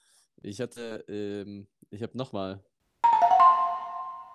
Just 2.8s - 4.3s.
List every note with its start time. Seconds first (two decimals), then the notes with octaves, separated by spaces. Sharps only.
3.04 A#5
3.13 A5
3.22 F5
3.31 F#5
3.40 C6